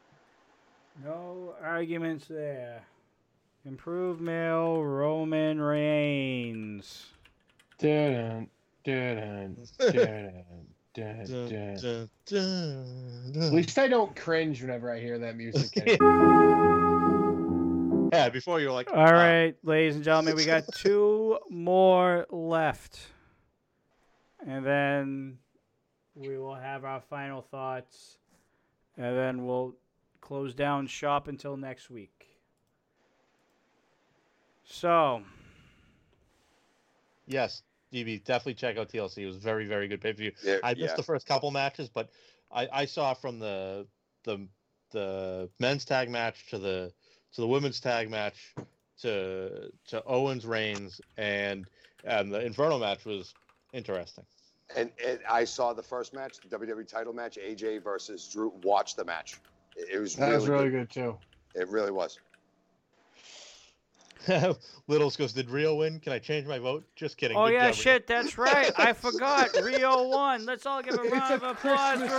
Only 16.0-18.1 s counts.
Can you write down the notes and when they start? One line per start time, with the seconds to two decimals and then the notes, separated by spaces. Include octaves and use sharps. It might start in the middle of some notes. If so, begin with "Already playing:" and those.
Already playing: F2 E3 E4 G#4
16.20 E3 G3 C4 E4
16.63 F2
17.05 E3 G3 C4 E4
17.48 F2
17.91 E3 G3 C4 E4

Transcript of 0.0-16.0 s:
No arguments there. Improved male Roman Reigns. Dun, dun, dun, dun, dun, Dun, dun. dun, dun, dun. At least I don't cringe whenever I hear that music. anymore.